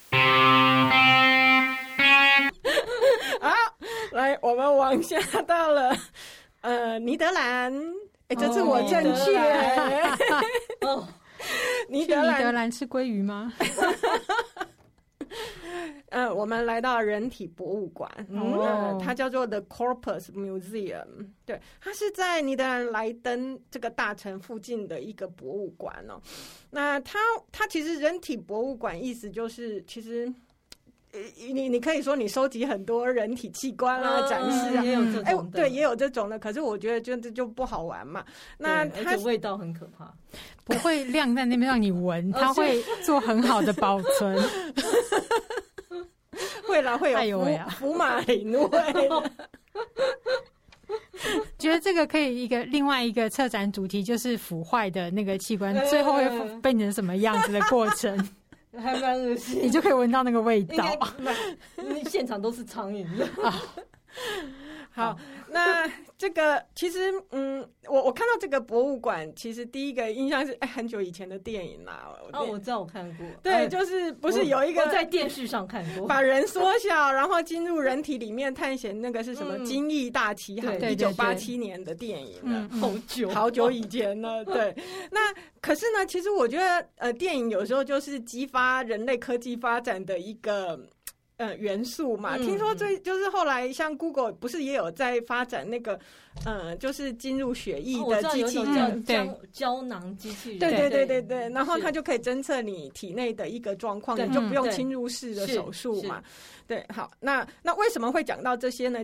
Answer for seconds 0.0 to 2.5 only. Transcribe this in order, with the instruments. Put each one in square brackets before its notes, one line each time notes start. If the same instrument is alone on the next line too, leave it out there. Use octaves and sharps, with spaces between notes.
[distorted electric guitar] C3
C4
C#4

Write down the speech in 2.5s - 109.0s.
好，来，我们往下到了，呃，尼德兰，哎，这次我正确。哦，尼德兰，尼德兰吃鲑鱼吗？呃，我们来到人体博物馆，它叫做 The Corpus Museum，对，它是在尼德兰莱登这个大城附近的一个博物馆哦。那它它其实人体博物馆意思就是，其实。你你可以说你收集很多人体器官啊，展示啊，也有这种的，对，也有这种的。可是我觉得就这就不好玩嘛。那它味道很可怕，不会晾在那边让你闻，它会做很好的保存。会啦，会有福马林味。觉得这个可以一个另外一个策展主题就是腐坏的那个器官，最后会变成什么样子的过程。还蛮恶心，你就可以闻到那个味道。你现场都是苍蝇。好，那这个其实，嗯，我我看到这个博物馆，其实第一个印象是，哎，很久以前的电影啦。哦，我知道，我看过。对，就是不是有一个在电视上看过，把人缩小，然后进入人体里面探险，那个是什么《惊异大奇航》？一九八七年的电影了，好久好久以前了。对，那可是呢，其实我觉得，呃，电影有时候就是激发人类科技发展的一个。呃元素嘛。嗯、听说最就是后来像 Google 不是也有在发展那个 呃，就是进入血液的机器人，胶胶囊机器人，对对对对对，然后它就可以侦测你体内的一个状况，你就不用侵入式的手术嘛。对，好，那那为什么会讲到这些呢？